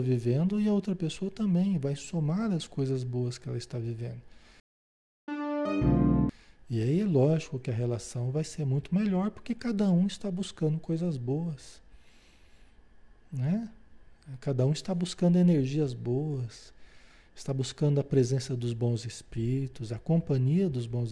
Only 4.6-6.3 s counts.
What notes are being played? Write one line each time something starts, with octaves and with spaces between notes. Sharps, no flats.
D4
G2 D#5
E1 B1 D3 F3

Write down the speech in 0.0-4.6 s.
vivendo e a outra pessoa também vai somar as coisas boas que ela está vivendo.